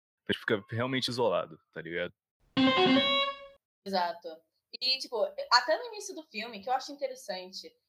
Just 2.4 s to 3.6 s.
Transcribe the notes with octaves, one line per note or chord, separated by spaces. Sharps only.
C4
C5
F#4
C4
C#5